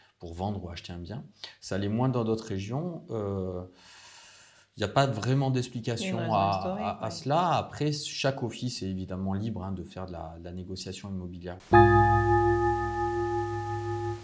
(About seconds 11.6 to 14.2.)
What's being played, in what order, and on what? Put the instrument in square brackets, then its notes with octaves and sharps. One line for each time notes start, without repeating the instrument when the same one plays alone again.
[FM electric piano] B1 G#2 F4 G#5 D#6 A6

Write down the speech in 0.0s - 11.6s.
pour vendre ou acheter un bien. Ça l'est moins dans d'autres régions. Il n'y a pas vraiment d'explication à, à, cela. Après, chaque office est évidemment libre hein, de faire de la, de la, négociation immobilière